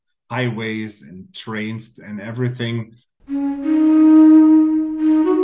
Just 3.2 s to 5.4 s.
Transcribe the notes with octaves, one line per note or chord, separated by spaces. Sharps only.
C#4
D#4
D#4
F#4